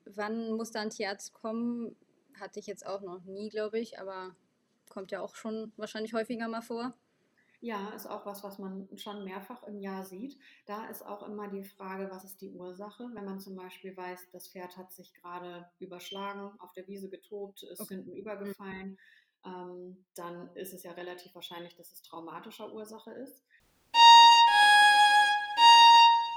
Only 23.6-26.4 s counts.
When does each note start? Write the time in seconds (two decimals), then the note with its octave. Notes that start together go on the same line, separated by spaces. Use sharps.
23.96 A#5
24.50 G#5
25.60 A#5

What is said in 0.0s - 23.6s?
Wann muss da ein Tierarzt kommen? Hatte ich jetzt auch noch nie, glaube ich, aber kommt ja auch schon wahrscheinlich häufiger mal vor. Ja, ist auch was, was man schon mehrfach im Jahr sieht. Da ist auch immer die Frage, was ist die Ursache? Wenn man zum Beispiel weiß, das Pferd hat sich gerade überschlagen, auf der Wiese getobt, ist okay. hinten übergefallen, ähm, dann ist es ja relativ wahrscheinlich, dass es traumatischer Ursache ist.